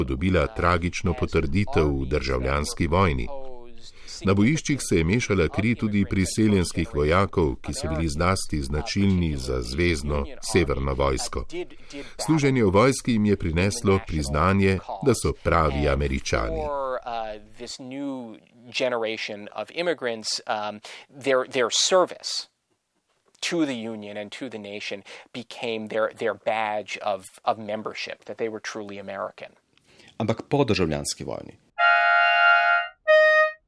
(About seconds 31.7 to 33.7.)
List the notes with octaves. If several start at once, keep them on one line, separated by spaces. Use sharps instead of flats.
D#5 F5 F#5 G#5 F6
D#5